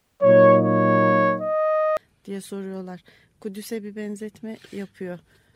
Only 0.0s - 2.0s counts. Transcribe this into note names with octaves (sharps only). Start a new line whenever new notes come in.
A#2 F#3 A#3 D#4 C#5
C#5
D#5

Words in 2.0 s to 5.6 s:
diye soruyorlar. Kudüs'e bir benzetme yapıyor.